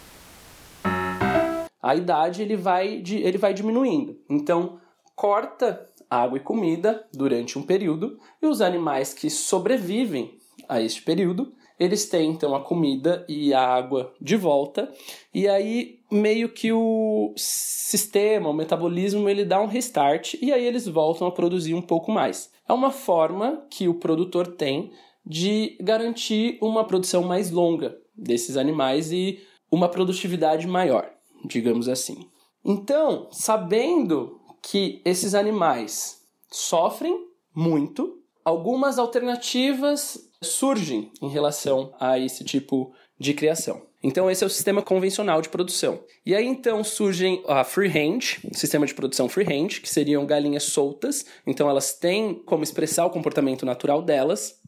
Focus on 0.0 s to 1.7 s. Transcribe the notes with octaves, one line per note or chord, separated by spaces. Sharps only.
F#2
C2
E4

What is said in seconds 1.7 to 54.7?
a idade, ele vai, ele vai diminuindo. Então corta água e comida durante um período e os animais que sobrevivem a este período eles têm então a comida e a água de volta e aí meio que o sistema, o metabolismo, ele dá um restart e aí eles voltam a produzir um pouco mais. É uma forma que o produtor tem de garantir uma produção mais longa desses animais e uma produtividade maior, digamos assim. Então, sabendo que esses animais sofrem muito, algumas alternativas surgem em relação a esse tipo de criação. Então esse é o sistema convencional de produção. E aí então surgem a freehand, sistema de produção freehand, que seriam galinhas soltas, então elas têm como expressar o comportamento natural delas.